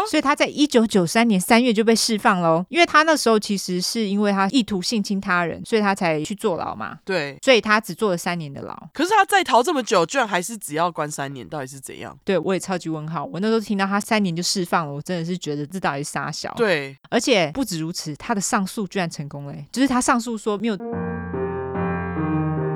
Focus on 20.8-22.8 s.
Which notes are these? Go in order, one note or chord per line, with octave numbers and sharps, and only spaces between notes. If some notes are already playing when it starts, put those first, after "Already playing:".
Already playing: A#3
F2
C3
F2
D#3
C3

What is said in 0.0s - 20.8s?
所以他在一九九三年三月就被释放喽。因为他那时候其实是因为他意图性侵他人，所以他才去坐牢嘛。对，所以他只坐了三年的牢。可是他在逃这么久，居然还是只要关三年，到底是怎样？对，我也超级问号。我那时候听到他三年就释放了，我真的是觉得这到底是啥小？对，而且不止如此，他的上诉居然成功了，就是他上诉说没有。